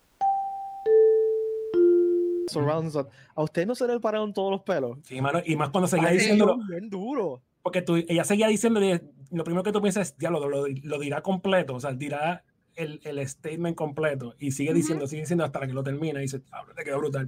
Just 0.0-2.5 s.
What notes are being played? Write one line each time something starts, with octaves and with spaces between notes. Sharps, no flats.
G5
A4
F4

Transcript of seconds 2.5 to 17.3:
surrounds us, a usted no se le pararon todos los pelos. Sí, mano, y más cuando seguía diciéndolo, bien duro. porque tú, ella seguía diciendo, lo primero que tú piensas es, diablo, lo, lo dirá completo, o sea, dirá el, el statement completo, y sigue diciendo, sigue diciendo hasta que lo termina, y dice, ah, te quedó brutal,